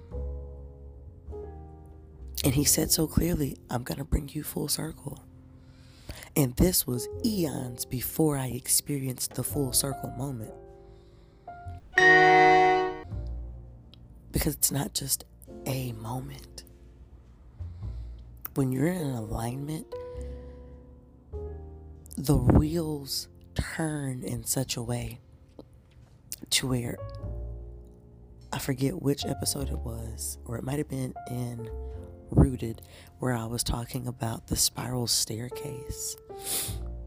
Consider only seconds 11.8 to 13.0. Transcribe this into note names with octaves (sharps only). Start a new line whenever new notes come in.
D#3 F#4 F#5 G5 A#6